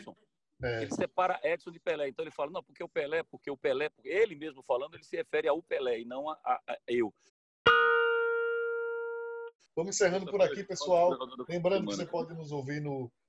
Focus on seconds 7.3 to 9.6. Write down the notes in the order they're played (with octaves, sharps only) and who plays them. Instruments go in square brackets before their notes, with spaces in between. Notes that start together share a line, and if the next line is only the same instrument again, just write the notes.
[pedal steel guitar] A#4 D#6 F#6